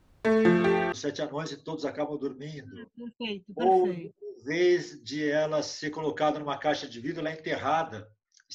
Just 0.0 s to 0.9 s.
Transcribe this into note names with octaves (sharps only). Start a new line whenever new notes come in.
A3
F3
G4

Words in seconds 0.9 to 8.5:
os sete anões, e todos acabam dormindo. Perfeito, perfeito. Ou, em vez de ela ser colocada numa caixa de vidro, ela é enterrada e